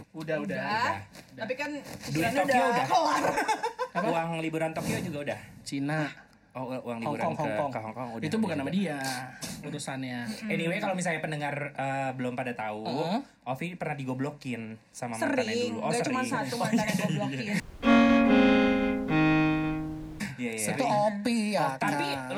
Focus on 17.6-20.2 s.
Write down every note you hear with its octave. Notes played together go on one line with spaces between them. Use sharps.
A#3 C#4
G#3 C4
D#3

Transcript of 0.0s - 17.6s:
udah, udah. Udah. Tapi kan Duit Tokyo udah udah. kelar. Uang liburan Tokyo juga udah. Cina, Oh, uang Hong liburan Kong, Hong ke, Kong. ke Hong Kong udah. Itu bukan udah nama dia urusannya. Anyway, kalau misalnya pendengar eh, belum pada tahu, Uh-huh. Ovi pernah digoblokin sama mantannya Sering, dulu. Oh, gak sering. cuma satu mantan yang gue blokin.